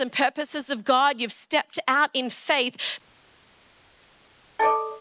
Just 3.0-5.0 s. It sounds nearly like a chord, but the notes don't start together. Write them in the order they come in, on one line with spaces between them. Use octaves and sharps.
A4 D5 D#5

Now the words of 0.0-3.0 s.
and purposes of God, you've stepped out in faith,